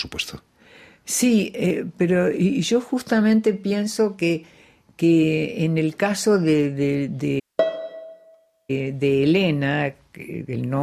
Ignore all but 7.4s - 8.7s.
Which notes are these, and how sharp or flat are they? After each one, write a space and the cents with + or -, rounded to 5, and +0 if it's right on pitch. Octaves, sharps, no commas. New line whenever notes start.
E5 -25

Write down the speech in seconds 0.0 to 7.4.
supuesto. Sí, eh, pero y yo justamente pienso que que en el caso de,